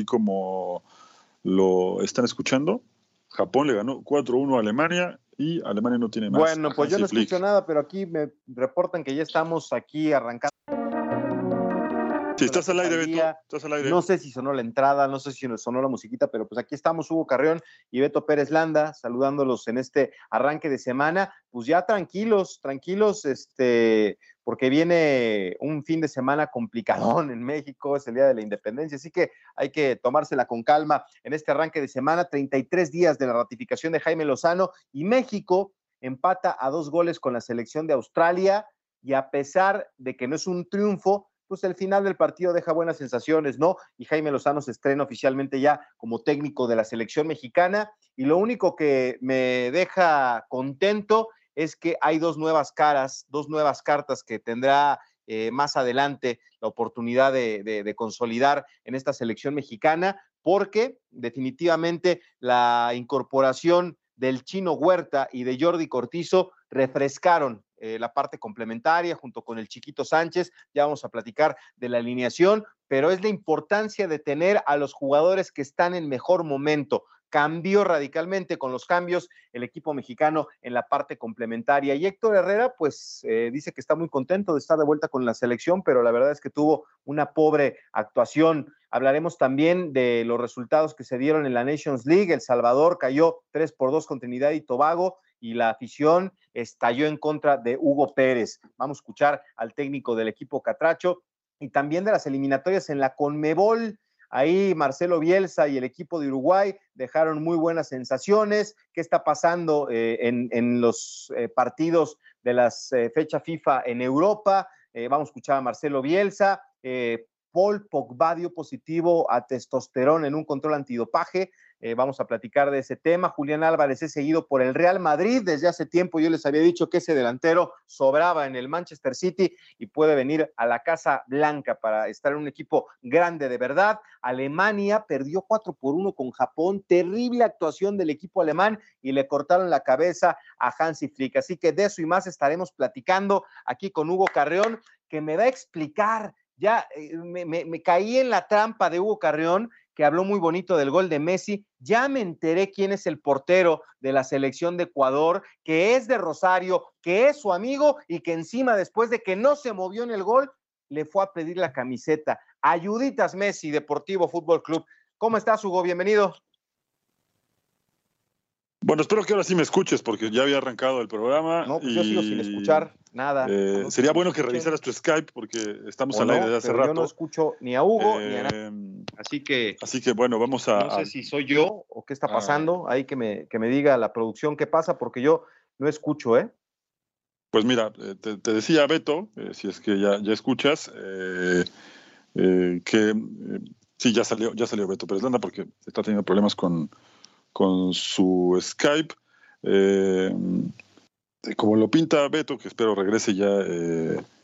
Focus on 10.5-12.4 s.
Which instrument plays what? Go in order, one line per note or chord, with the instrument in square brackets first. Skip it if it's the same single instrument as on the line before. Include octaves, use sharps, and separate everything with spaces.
[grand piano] D4
[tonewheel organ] A#3 [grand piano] C#4
[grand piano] C#4
[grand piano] D4 [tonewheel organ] D#4
[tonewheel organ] B2 [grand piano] C#4
[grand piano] C#4
[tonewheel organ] F#3 [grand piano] C4
[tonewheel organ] A#3 [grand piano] C#4
[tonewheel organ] D#4 [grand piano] F4
[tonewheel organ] A#3 [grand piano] F#4
[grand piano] F4
[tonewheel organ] D4 [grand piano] F#4
[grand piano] G4